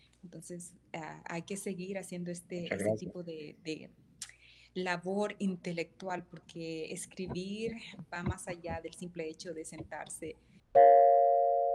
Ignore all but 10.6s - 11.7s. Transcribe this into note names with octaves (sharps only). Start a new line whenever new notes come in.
A#4 C#5 F5